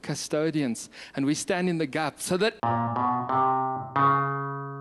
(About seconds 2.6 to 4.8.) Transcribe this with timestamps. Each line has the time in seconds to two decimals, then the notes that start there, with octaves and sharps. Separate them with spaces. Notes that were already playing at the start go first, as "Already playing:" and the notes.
2.63 A#2
2.96 B2
3.29 C3
3.96 C#3